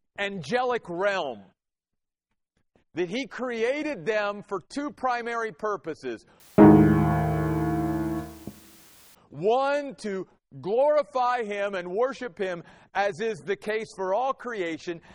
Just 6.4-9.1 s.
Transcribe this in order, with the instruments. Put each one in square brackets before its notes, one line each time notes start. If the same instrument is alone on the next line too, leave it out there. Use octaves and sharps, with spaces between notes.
[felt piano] D#2 A2 [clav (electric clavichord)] G#3 D#4 F#4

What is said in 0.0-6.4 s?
angelic realm, that He created them for two primary purposes.